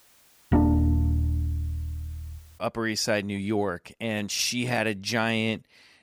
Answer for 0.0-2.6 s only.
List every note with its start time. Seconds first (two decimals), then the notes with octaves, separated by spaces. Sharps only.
0.52 D#1 A#3 C#4 D4